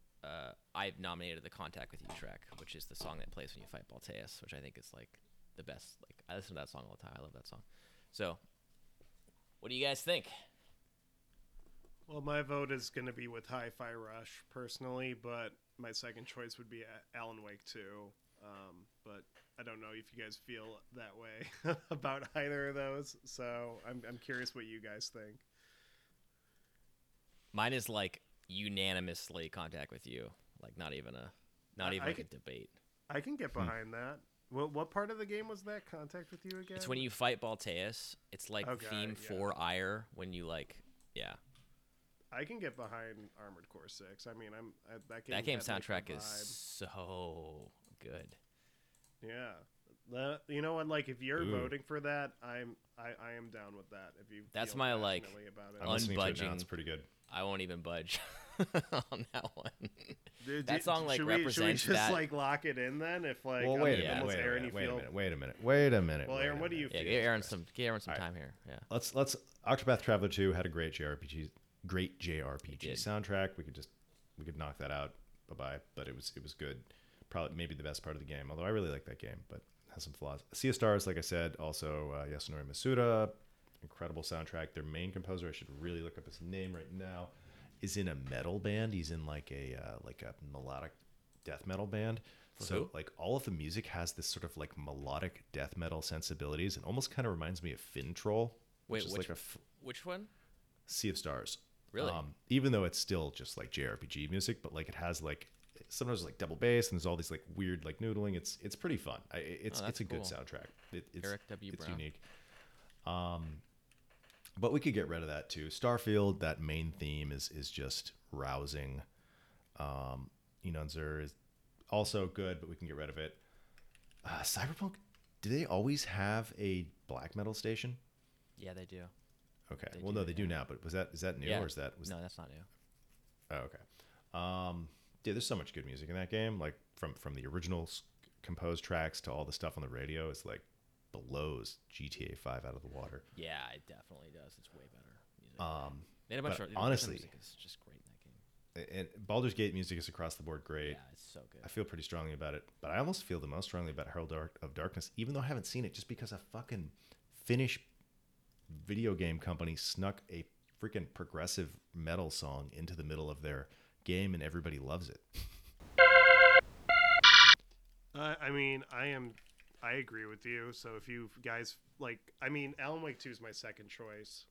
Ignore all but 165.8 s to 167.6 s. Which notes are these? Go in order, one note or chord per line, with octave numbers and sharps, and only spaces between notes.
C5 F5
F5
B5 D6 F6 F#6 G#6 A#6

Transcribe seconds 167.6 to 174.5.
Uh, I mean, I am. I agree with you. So if you guys like, I mean, Alan Wake Two is my second choice.